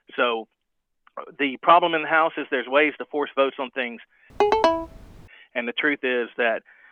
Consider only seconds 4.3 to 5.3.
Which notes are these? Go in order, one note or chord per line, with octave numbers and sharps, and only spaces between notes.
G#4
A4
E4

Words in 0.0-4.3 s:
So uh, the problem in the House is there's ways to force votes on things,